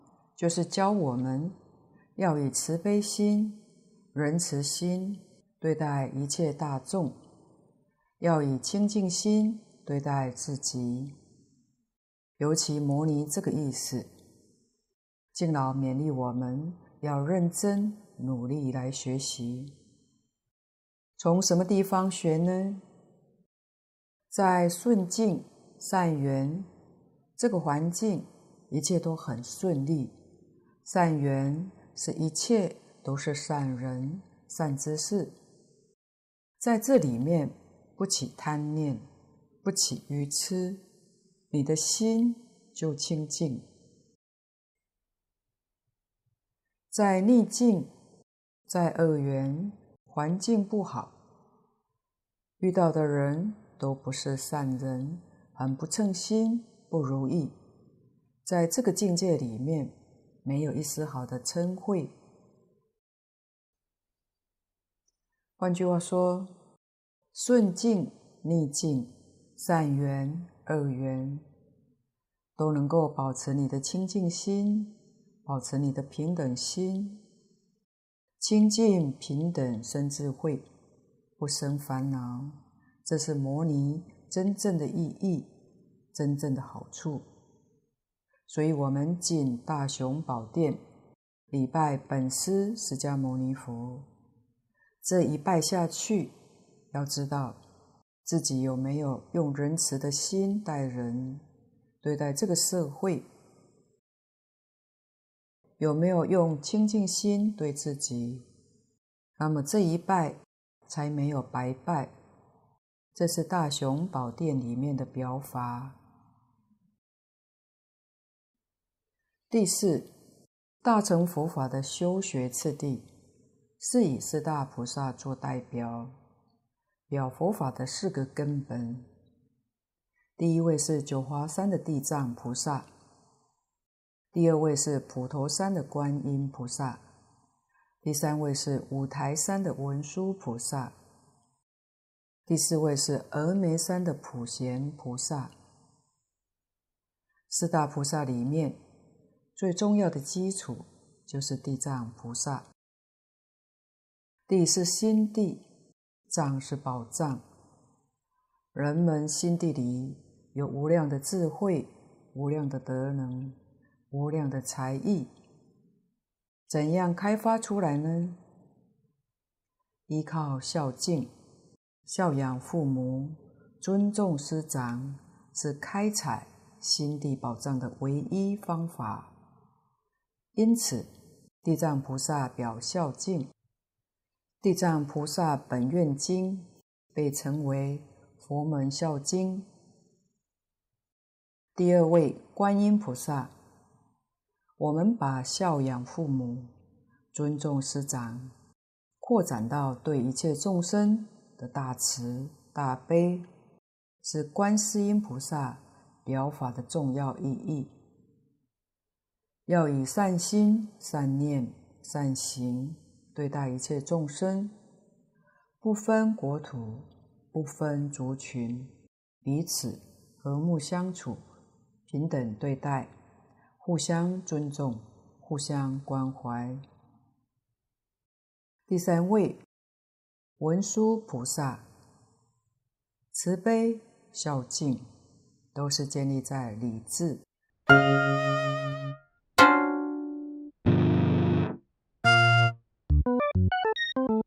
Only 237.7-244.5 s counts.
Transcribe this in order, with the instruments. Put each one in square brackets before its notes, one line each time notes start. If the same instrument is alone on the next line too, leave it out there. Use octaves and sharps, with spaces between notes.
[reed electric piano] C#3 [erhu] D#5 [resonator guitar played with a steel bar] F5 [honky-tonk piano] F6
[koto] C#4 D4 F4 F#4 C5
[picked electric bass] G2 B2 D3 F3
[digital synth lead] A#2 [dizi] F5
[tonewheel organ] D2
B3
D5
F#2
F#5
A4
A#6
C4
A3